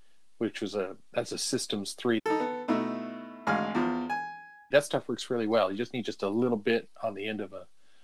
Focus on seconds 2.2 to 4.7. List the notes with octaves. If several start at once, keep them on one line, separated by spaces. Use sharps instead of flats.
D#4 A4
B3 A4
B2 A3 D#4 E4
G#1 D2 G#3 F5 G#5 F6
E2 F3
G#5